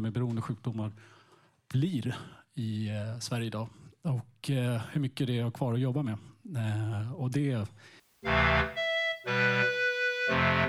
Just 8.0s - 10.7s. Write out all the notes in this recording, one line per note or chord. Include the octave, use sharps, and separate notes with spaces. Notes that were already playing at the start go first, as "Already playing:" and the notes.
D2 C3 E3 A3 F5
E5
B2 G3 B4
F2 C3 F3 A3